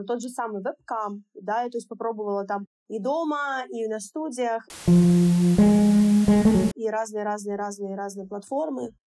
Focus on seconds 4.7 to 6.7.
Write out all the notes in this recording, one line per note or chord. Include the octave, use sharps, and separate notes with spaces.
F3
G#3
G#3
A3
F#3